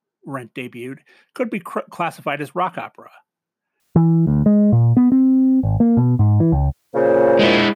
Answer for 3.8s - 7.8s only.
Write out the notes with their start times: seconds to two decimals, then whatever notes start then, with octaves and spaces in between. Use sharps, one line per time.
3.96 E3
4.27 D2
4.46 G#3
4.72 A#2
4.97 B3
5.12 C4
5.63 G#1
5.80 A#3
5.97 B2
6.19 G#2
6.40 E3
6.52 C#2
6.95 A#2 C#3 C5
7.39 G#3 E4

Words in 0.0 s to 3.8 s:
Rent debuted could be cr- classified as rock opera.